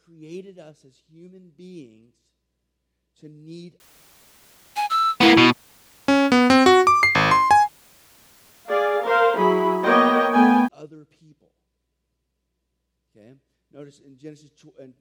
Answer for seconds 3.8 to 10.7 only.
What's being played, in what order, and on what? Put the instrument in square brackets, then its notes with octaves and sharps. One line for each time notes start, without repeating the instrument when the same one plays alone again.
[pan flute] G#5
E6
[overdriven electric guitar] A#3 B3 [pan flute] E4
[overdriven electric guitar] B2
[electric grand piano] C#4
B3
C4
F#4
D6
C7
G#1
C6
G#5
[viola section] G#4 D5 F5
A#4 C5 F5
F#3 E4 G#4 B5
A#3 B3 C#5 D#5 G5
A3 B3 G5 G#5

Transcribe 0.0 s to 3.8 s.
created us as human beings to need